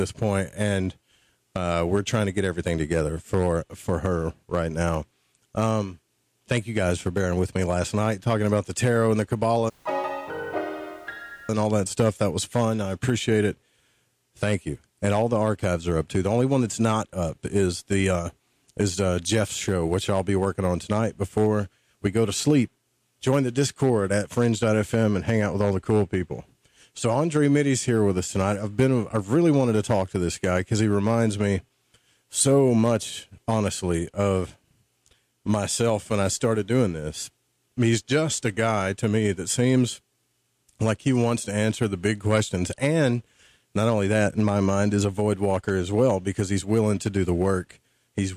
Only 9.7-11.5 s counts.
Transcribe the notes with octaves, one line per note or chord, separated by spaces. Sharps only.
C#4 F#4 D#5 G#5 A#5 B5
D#5 A5
F#1 D#3 A#4 F#6
D#4 F4 G4 D5 D#5 F5
F6 G#6 A#6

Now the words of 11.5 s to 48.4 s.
and all that stuff. That was fun. I appreciate it. Thank you. And all the archives are up too. The only one that's not up is the uh, is uh, Jeff's show, which I'll be working on tonight before we go to sleep. Join the Discord at fringe.fm and hang out with all the cool people. So Andre Mitty's here with us tonight. I've been, I've really wanted to talk to this guy because he reminds me so much, honestly, of myself when I started doing this. He's just a guy to me that seems like he wants to answer the big questions. And not only that, in my mind, is a void walker as well because he's willing to do the work. He's